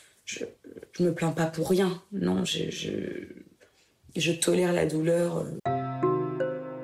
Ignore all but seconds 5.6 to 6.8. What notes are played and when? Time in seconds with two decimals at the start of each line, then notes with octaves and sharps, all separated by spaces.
5.65 C3 F5
6.02 D#3 F#4
6.40 C5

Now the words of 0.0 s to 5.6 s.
je, je me plains pas pour rien. Non, je, je, je tolère la douleur euh,